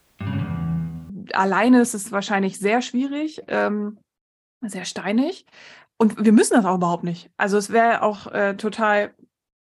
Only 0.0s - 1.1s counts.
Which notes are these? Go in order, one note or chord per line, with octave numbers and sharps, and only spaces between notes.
G2
C#3
G#2
E2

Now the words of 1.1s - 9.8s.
alleine ist es wahrscheinlich sehr schwierig, ähm, sehr steinig. Und wir müssen das auch überhaupt nicht. Also es wäre auch äh, total,